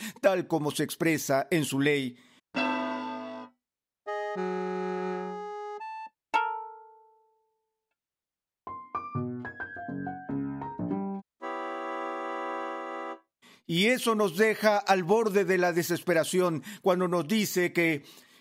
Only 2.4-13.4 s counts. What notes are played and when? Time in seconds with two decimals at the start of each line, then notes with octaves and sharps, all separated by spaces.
2.54 A2 B3 E5
4.07 G#4 D#5
4.37 F#3 G#4
5.80 A5
6.34 A4 A#4
8.67 C6
8.95 D6
9.15 B2
9.45 G#6
9.60 G6
9.76 F5
9.88 F#1
10.06 F#5
10.29 C#2
10.61 A#5
10.79 A#1
10.91 G3
11.42 B3 E4 G4 C#5 B5